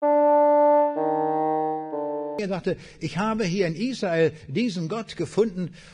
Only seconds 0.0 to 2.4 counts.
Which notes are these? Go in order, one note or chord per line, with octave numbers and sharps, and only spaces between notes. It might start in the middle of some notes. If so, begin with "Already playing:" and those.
D4
D#3
D3